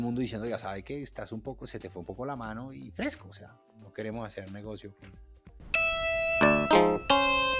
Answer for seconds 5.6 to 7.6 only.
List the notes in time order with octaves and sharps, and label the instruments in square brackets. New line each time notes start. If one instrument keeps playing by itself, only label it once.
[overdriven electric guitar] E5
[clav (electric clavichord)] D2 D5
F3 G#3 D#4
[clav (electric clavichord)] C#4 [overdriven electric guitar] C5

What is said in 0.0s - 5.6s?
mundo diciendo, ya sabe que estás un poco, se te fue un poco la mano y fresco, o sea, no queremos hacer negocio.